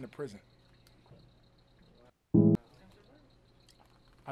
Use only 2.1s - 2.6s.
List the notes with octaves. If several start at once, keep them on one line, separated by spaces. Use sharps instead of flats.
A2 E3 G#3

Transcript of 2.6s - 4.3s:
I